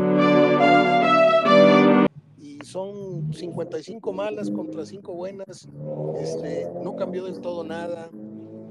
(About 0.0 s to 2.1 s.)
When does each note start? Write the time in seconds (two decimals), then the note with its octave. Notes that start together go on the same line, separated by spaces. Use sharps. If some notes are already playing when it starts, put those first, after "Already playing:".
Already playing: D3 F#3 B3 D4
0.19 D5
0.60 F5
1.03 E5
1.44 D#3 G3 B3 D4 D5